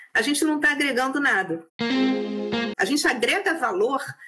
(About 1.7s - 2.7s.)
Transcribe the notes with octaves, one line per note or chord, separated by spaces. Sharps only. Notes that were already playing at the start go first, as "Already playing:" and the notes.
A#3
G#3 C4 F4 G#4 C5
A#3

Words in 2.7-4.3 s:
A gente agrega valor